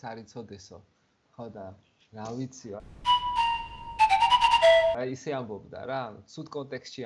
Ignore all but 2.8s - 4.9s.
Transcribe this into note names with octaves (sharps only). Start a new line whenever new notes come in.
B5
A#5
A5
G5
A#5
B5
A#5
A#5
E5